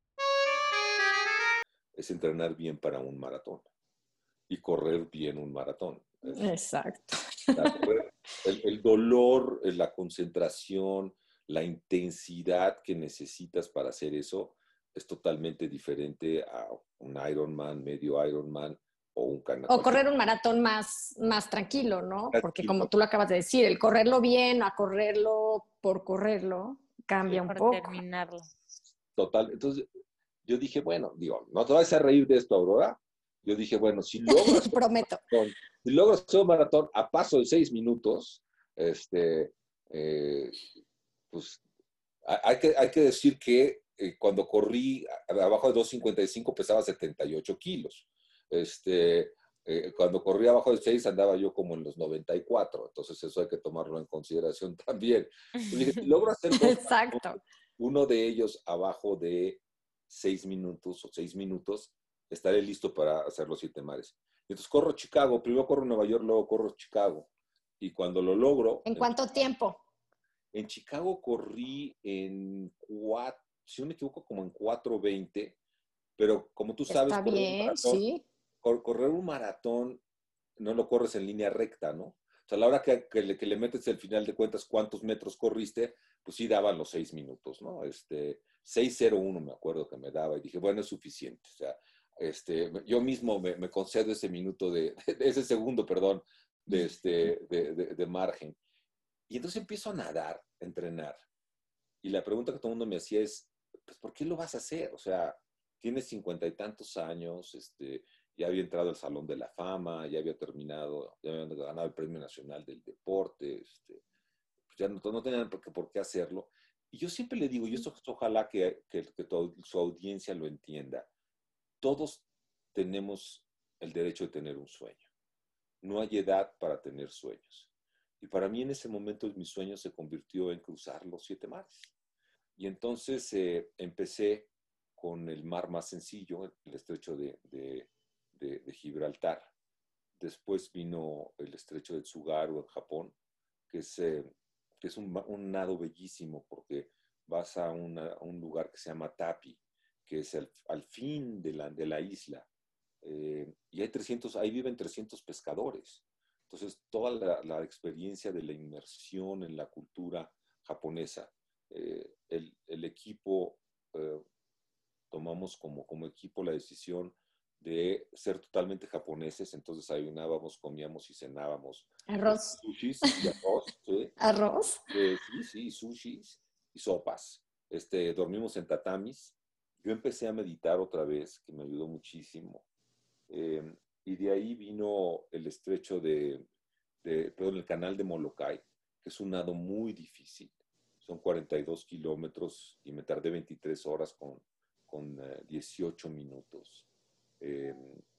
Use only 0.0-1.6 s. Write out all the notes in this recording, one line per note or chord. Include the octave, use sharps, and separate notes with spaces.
C#5
D5
G#4
G4
G#4
A4
A#4